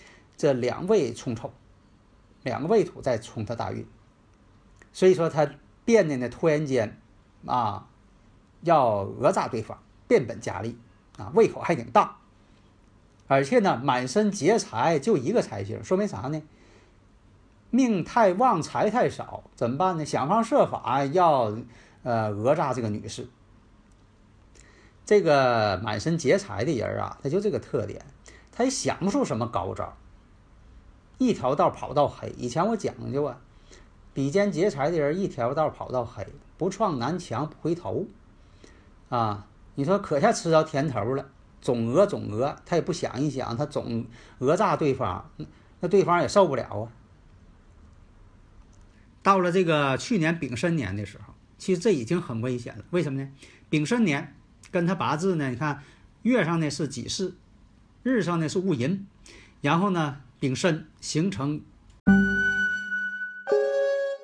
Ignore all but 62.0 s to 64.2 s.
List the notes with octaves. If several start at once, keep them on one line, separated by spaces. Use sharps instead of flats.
G1 G3 G4 F#6
G#4 C#5 D5 G5